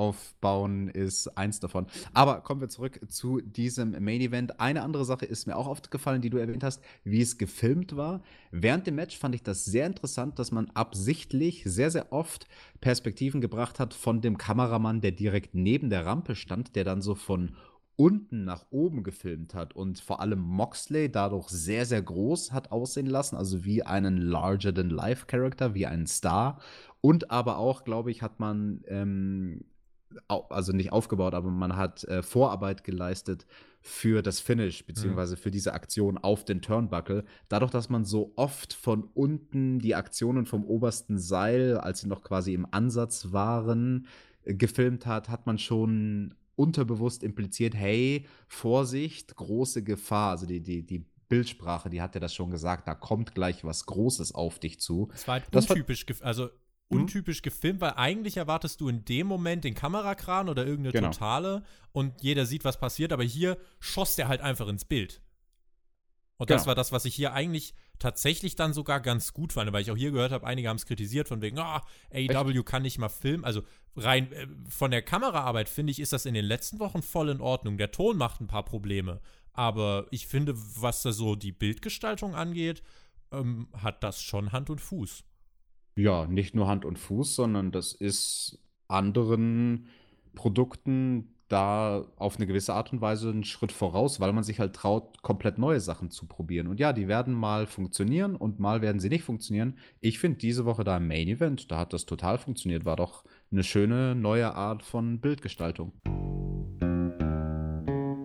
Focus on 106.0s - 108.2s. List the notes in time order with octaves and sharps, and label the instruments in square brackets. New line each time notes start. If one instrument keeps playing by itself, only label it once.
[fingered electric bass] F#1
F2
D#2
C#3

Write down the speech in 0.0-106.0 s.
aufbauen ist eins davon. Aber kommen wir zurück zu diesem Main Event. Eine andere Sache ist mir auch aufgefallen, die du erwähnt hast, wie es gefilmt war. Während dem Match fand ich das sehr interessant, dass man absichtlich sehr, sehr oft Perspektiven gebracht hat von dem Kameramann, der direkt neben der Rampe stand, der dann so von unten nach oben gefilmt hat und vor allem Moxley dadurch sehr, sehr groß hat aussehen lassen, also wie einen larger-than-life-Character, wie einen Star. Und aber auch, glaube ich, hat man ähm, also nicht aufgebaut, aber man hat äh, Vorarbeit geleistet für das Finish, beziehungsweise mhm. für diese Aktion auf den Turnbuckle. Dadurch, dass man so oft von unten die Aktionen vom obersten Seil, als sie noch quasi im Ansatz waren, äh, gefilmt hat, hat man schon unterbewusst impliziert, hey, Vorsicht, große Gefahr. Also die, die, die Bildsprache, die hat ja das schon gesagt, da kommt gleich was Großes auf dich zu. Das war halt das untypisch, also mhm. untypisch gefilmt, weil eigentlich erwartest du in dem Moment den Kamerakran oder irgendeine genau. Totale und jeder sieht, was passiert, aber hier schoss der halt einfach ins Bild. Und genau. das war das, was ich hier eigentlich tatsächlich dann sogar ganz gut fand, weil ich auch hier gehört habe, einige haben es kritisiert von wegen, ah, AEW kann nicht mal filmen. Also rein äh, von der Kameraarbeit finde ich, ist das in den letzten Wochen voll in Ordnung. Der Ton macht ein paar Probleme, aber ich finde, was da so die Bildgestaltung angeht, ähm, hat das schon Hand und Fuß. Ja, nicht nur Hand und Fuß, sondern das ist anderen Produkten da auf eine gewisse Art und Weise einen Schritt voraus, weil man sich halt traut, komplett neue Sachen zu probieren. Und ja, die werden mal funktionieren und mal werden sie nicht funktionieren. Ich finde diese Woche da im Main Event, da hat das total funktioniert, war doch eine schöne neue Art von Bildgestaltung.